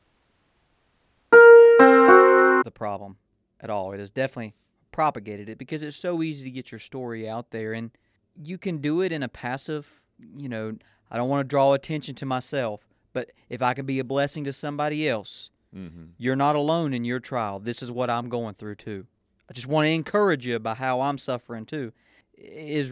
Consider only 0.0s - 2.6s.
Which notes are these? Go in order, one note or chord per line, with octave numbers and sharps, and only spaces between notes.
A#4
C4
F#4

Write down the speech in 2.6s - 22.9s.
the problem at all. It has definitely propagated it because it's so easy to get your story out there, and you can do it in a passive, you know, I don't want to draw attention to myself, but if I can be a blessing to somebody else, Mm-hmm. you're not alone in your trial. This is what I'm going through too. I just want to encourage you by how I'm suffering too. Is